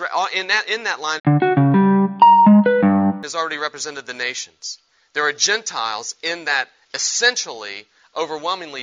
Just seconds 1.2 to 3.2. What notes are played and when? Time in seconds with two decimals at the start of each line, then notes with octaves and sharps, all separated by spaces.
1.27 D3
1.42 F#4
1.57 C#3
1.74 G3
2.22 A#5
2.46 G#3
2.66 B4
2.83 G2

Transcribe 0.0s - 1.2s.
uh, in that in that line